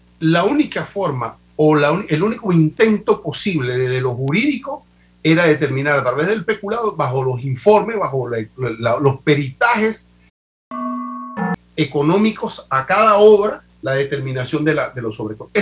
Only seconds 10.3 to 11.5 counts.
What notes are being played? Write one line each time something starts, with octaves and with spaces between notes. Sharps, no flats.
B3 C#6 D6
F3 F#3 G#3 F#5 E6 A6